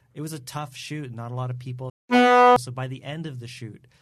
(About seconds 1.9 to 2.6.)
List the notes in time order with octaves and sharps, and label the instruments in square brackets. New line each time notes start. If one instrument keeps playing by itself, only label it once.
[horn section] B3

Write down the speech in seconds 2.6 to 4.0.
So by the end of the shoot,